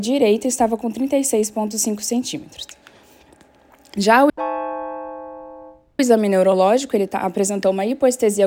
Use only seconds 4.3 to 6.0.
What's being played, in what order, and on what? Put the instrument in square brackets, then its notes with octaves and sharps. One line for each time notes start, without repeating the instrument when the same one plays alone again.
[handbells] D#4 C5 E5 G#5 A5 C#6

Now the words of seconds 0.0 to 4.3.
direita estava com 36,5 centímetros. Já o